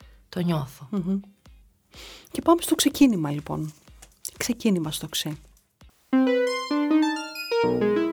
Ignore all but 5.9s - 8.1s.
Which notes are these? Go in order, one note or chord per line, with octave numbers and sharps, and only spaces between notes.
C4
B4
C6
D4
D#4
A5
F6
D#7
A#4
B1
G#3
E4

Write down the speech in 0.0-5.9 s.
το νιωθω Και πάμε στο ξεκίνημα λοιπόν. Ξεκίνημα στο ξέ.